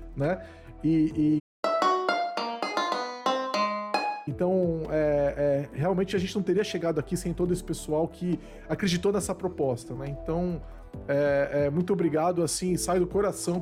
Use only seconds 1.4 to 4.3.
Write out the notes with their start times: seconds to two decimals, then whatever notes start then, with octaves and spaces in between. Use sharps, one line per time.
1.64 E5
1.82 F#4
2.09 F5
2.37 A#3
2.62 G#4
2.77 F4
2.92 B3
3.26 C4
3.54 G#3
3.94 G#5